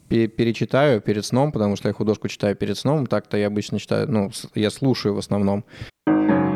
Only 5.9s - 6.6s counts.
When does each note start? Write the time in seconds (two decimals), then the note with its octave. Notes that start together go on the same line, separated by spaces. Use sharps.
6.07 G#1 D#4
6.28 F#2 C#3 F#3